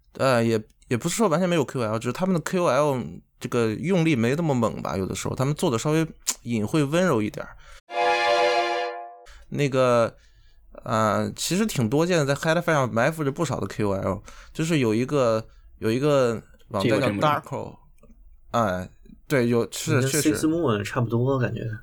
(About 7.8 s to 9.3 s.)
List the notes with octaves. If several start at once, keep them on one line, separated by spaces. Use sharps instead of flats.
F4 B4 D5 F5 G#5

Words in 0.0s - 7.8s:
呃，也也不是说完全没有 KOL，就是他们的 KOL 这个用力没那么猛吧，有的时候他们做的稍微 隐晦温柔一点儿。